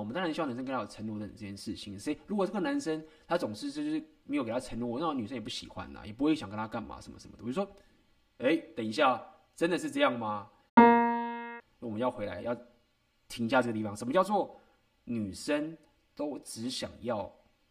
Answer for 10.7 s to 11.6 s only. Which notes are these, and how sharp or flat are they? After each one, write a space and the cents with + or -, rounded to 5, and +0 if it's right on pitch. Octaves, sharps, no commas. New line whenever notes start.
A#3 +15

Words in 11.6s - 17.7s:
我们要回来要停下这个地方。什么叫做？”女生都只想要